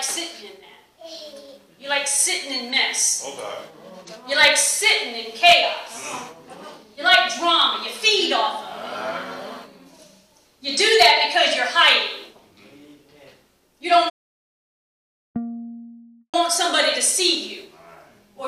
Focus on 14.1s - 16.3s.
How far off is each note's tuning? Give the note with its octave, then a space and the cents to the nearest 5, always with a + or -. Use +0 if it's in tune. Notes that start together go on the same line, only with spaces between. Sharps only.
A#3 +5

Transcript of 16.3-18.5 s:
want somebody to see you or